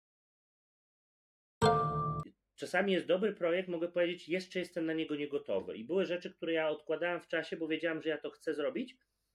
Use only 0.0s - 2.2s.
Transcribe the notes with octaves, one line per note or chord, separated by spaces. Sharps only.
D#1 D2 D#3 A4 A#4 C5 F5 D6